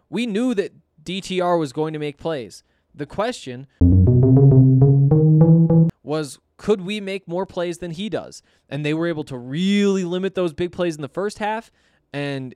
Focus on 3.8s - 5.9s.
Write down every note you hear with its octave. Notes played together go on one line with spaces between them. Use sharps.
F2
F#2
B2
C3
C#3
C3
C#3
D#3
E3
E3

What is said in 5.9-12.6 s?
was could we make more plays than he does? And they were able to really limit those big plays in the first half. And